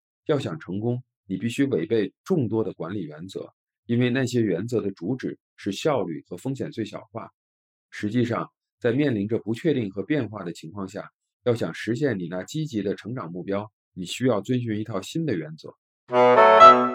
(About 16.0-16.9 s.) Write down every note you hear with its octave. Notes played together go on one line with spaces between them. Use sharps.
B2
F#3 A3
B2 E5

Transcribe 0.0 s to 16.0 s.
要想成功，你必须违背众多的管理原则，因为那些原则的主旨是效率和风险最小化。实际上，在面临着不确定和变化的情况下，要想实现你那积极的成长目标，你需要遵循一套新的原则。